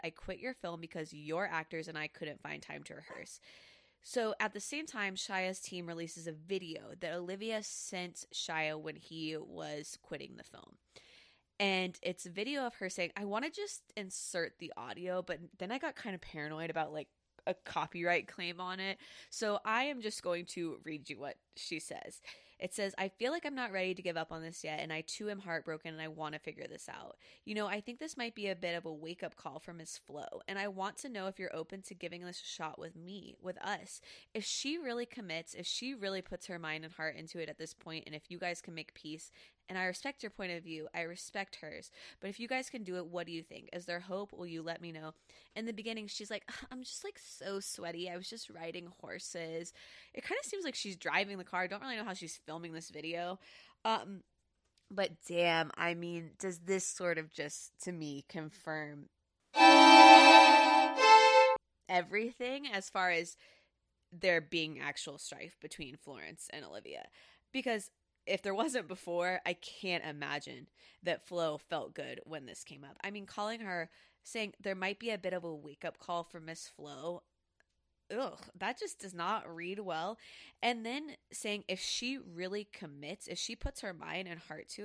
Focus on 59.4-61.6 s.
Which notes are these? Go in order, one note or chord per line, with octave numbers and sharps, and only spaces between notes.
C#4 D#4 E4 G5 A5
A4 C5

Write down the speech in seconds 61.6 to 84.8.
everything as far as there being actual strife between Florence and Olivia? Because if there wasn't before, I can't imagine that Flo felt good when this came up. I mean, calling her saying there might be a bit of a wake up call for Miss Flo ugh, that just does not read well. And then saying if she really commits, if she puts her mind and heart to